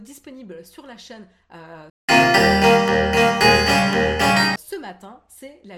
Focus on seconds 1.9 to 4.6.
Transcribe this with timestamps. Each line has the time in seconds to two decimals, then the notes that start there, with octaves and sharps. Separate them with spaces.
2.09 C3 D#3 A#3 F4
2.34 D#2 G3 G4
2.62 D#3 A#3
2.88 D#2
3.13 D#3 A#3
3.41 D#2 G#3 G#4
3.67 C#3 G3 C#4
3.93 D#2
4.20 C#3 G3 C#4
4.37 D#4